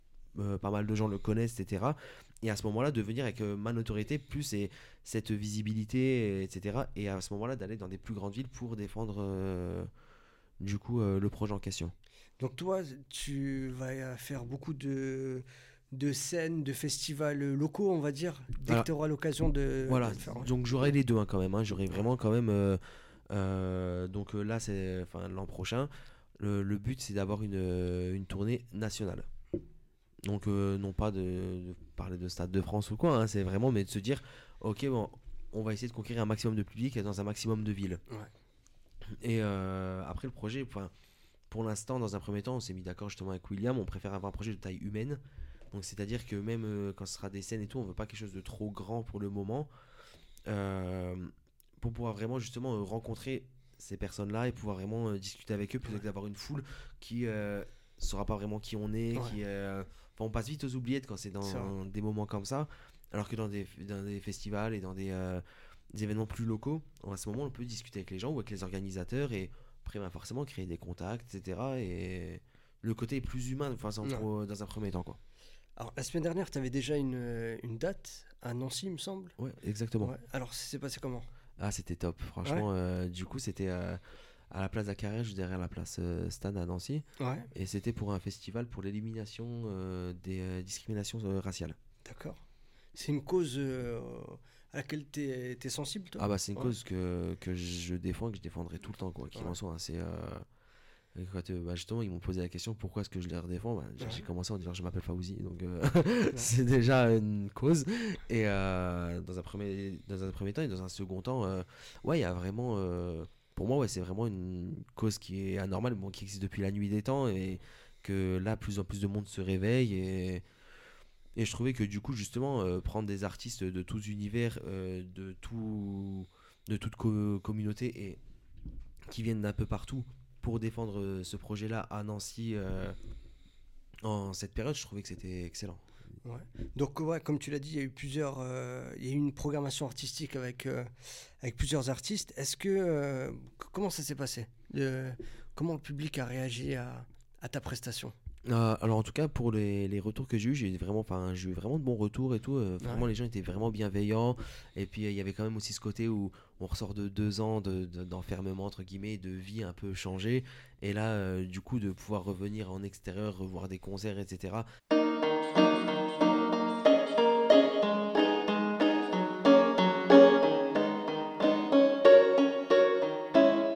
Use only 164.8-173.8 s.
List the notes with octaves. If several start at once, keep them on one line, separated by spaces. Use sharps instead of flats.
A#3 D#4
D#3
F#3 A#3 D#4
D#3
F#3 A#3 D#4
A#3
C#4 G#4 D#5
A#3
C#4 G#4 D#5
G#3
B3 D#4 G#4
G#3
B3 D#4 G#4
F#3
A#3 C#4 G#4
F#3
A#3 C#4 G#4
D#3
G#3 B3 D#4
D#3
G#3 B3 D#4
C#4
F#4 A#4 C#5
C#4
F#4 A#4 C#5
D#3
G#3 C#4 E4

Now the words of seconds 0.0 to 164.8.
euh, pas mal de gens le connaissent, etc. Et à ce moment-là, de venir avec euh, ma notoriété plus et cette visibilité, etc. Et à ce moment-là, d'aller dans des plus grandes villes pour défendre euh, du coup le projet en question. Donc toi, tu vas faire beaucoup de, de scènes, de festivals locaux, on va dire, dès Voilà. que tu auras l'occasion de, Voilà, de faire. donc j'aurai les deux hein, quand même. hein. J'aurai vraiment quand même. donc là, c'est l'an prochain. Le, le but, c'est d'avoir une, une tournée nationale. Donc euh, non pas de, de parler de Stade de France ou quoi. hein, c'est vraiment mais de se dire, ok, bon, on va essayer de conquérir un maximum de public dans un maximum de villes. Ouais. Et euh, après le projet, enfin, pour l'instant, dans un premier temps, on s'est mis d'accord justement avec William. On préfère avoir un projet de taille humaine. Donc c'est-à-dire que même euh, quand ce sera des scènes et tout, on veut pas quelque chose de trop grand pour le moment. Euh, pour pouvoir vraiment justement rencontrer ces personnes-là et pouvoir vraiment discuter avec eux plutôt que d'avoir une foule qui saura pas vraiment qui on est. Ouais. Qui, euh, enfin, on passe vite aux oubliettes quand c'est C'est dans des moments comme ça. Alors que dans des, dans des festivals et dans des, euh, des événements plus locaux, à ce moment, on peut discuter avec les gens ou avec les organisateurs et après, bah, forcément, créer des contacts, etc. Et le côté est plus humain enfin, dans un premier temps. Quoi. Alors la semaine dernière, tu avais déjà une, euh, une date à Nancy, il me semble? Ouais, exactement. Ouais. Alors ça s'est passé comment? Ah, c'était top. Franchement, euh, du coup, c'était euh, à la place d'Acarège, juste derrière la place euh, Stan à Nancy. Ouais, Et c'était pour un festival pour l'élimination euh, des euh, discriminations euh, raciales. d'accord. C'est une cause à laquelle tu es, sensible, toi? Ah bah c'est une Ouais. cause que, que je défends et que je défendrai tout le temps, quoi qu'il Ouais. en soit. hein. C'est, quand, bah, justement, ils m'ont posé la question pourquoi est-ce que je les redéfends? Bah, j'ai- commencé en disant je m'appelle Fauzi, donc euh, c'est déjà une cause. Et euh, dans, un premier, dans un premier temps et dans un second temps, euh, ouais, il y a vraiment... pour moi, ouais, c'est vraiment une cause qui est anormale, bon, qui existe depuis la nuit des temps et que là, plus en plus de monde se réveille et... Je trouvais que du coup, justement, euh, prendre des artistes de tous univers, euh, de, tout, de toute co- communauté et qui viennent d'un peu partout pour défendre euh, ce projet-là à Nancy en cette période, je trouvais que c'était excellent. Donc, comme tu l'as dit, il y a eu plusieurs. euh, il y a eu une programmation artistique avec, euh, avec plusieurs artistes. Est-ce que. euh, comment ça s'est passé? Comment le public a réagi à ta prestation? Euh, alors en tout cas pour les, les retours que j'ai eu, j'ai eu vraiment, enfin j'ai eu vraiment de bons retours et tout. euh, vraiment Ouais. les gens étaient vraiment bienveillants. Et puis euh, il y avait quand même aussi ce côté où on ressort de deux ans de- de- d'enfermement entre guillemets, de vie un peu changée. Et là du coup de pouvoir revenir en extérieur, revoir des concerts, etc.